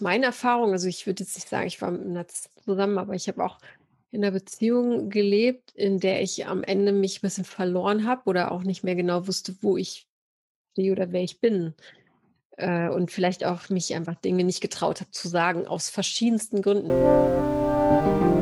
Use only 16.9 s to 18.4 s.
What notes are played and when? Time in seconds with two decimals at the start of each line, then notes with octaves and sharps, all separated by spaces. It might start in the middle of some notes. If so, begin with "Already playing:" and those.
Already playing: C3 F3
17.00 D4
17.31 D4
17.61 G4
17.90 D3 D#3
18.06 G3
18.20 C3 F3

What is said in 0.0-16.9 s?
meiner Erfahrung. Also ich würde jetzt nicht sagen, ich war mit Narziss zusammen, aber ich habe auch in einer Beziehung gelebt, in der ich am Ende mich ein bisschen verloren habe oder auch nicht mehr genau wusste, wo ich stehe oder wer ich bin. Äh, und vielleicht auch mich einfach Dinge nicht getraut habe zu sagen, aus verschiedensten Gründen.